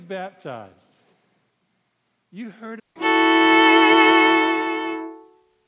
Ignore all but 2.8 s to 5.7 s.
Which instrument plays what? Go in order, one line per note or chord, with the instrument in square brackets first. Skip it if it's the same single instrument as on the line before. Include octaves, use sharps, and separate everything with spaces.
[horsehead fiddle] E4 [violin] F#4 A4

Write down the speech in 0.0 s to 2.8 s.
baptized, you heard